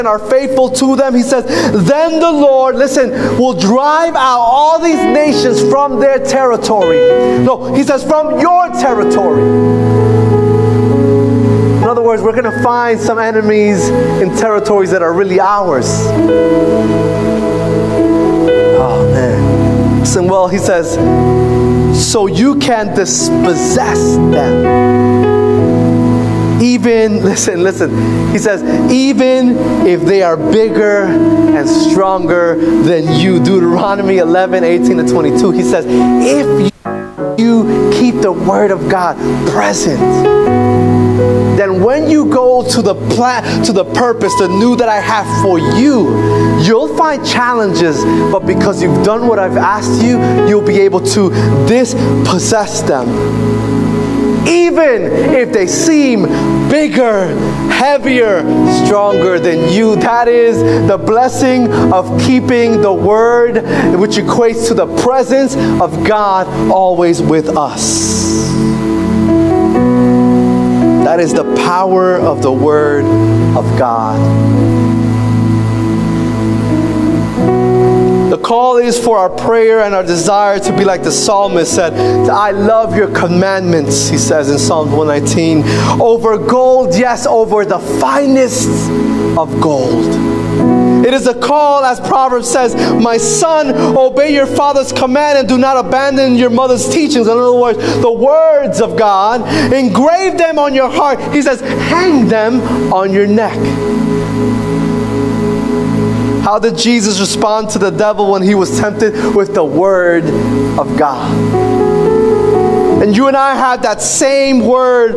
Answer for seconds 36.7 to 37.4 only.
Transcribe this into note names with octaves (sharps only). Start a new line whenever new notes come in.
G#1
D3 F#3